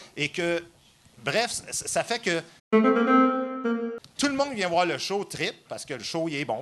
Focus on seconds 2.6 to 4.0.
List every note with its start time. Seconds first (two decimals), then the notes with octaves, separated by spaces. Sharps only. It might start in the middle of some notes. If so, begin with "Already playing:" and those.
2.73 A3
2.84 C4
2.96 A#3
3.07 C4
3.65 A#3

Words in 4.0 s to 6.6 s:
tout le monde vient voir le show trip parce que le show il est bon